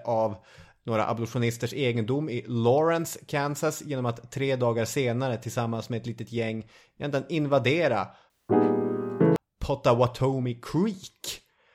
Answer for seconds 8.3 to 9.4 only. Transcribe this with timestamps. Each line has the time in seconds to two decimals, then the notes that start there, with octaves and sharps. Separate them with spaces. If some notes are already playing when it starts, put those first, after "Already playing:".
8.49 A#2 G3 B3 D#4 G#4
9.20 C#3 E3 A3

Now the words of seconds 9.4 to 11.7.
Potawatomi Creek.